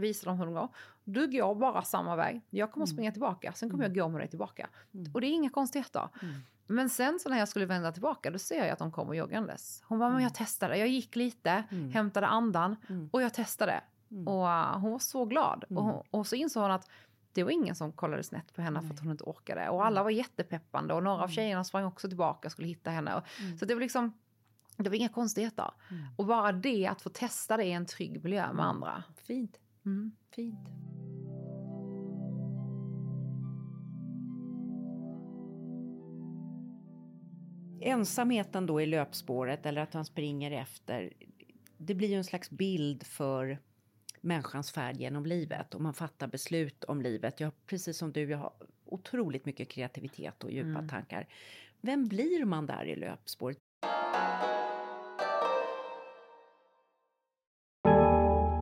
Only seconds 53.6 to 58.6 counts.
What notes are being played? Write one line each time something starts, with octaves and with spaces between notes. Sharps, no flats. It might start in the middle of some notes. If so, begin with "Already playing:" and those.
A3 A#3 C#4 D#4 F4
F#3 B3 C#4 A4 B4
G#3 F#4 B4
G4 D5 E5 F#5 A5
A#4 C5
D#2 G3 A4 G#5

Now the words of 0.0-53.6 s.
visa dem hur de går. Du går bara samma väg. Jag kommer springa tillbaka, sen kommer jag gå med dig tillbaka. Och det är inga konstigheter. Men sen så när jag skulle vända tillbaka, då ser jag att de kommer joggandes. Hon bara, men jag testade. Jag gick lite, hämtade andan och jag testade. Och uh, hon var så glad. Och, hon, och så insåg hon att det var ingen som kollade snett på henne för att hon inte orkade. Och alla var jättepeppande och några av tjejerna sprang också tillbaka och skulle hitta henne. Och, Så det var liksom, det var inga konstigheter. Och bara det att få testa det i en trygg miljö med andra. fint. Fint. Ensamheten då i löpspåret eller att han springer efter. Det blir ju en slags bild för människans färd genom livet och man fattar beslut om livet. Jag, precis som du, jag har otroligt mycket kreativitet och djupa tankar. Vem blir man där i löpspåret?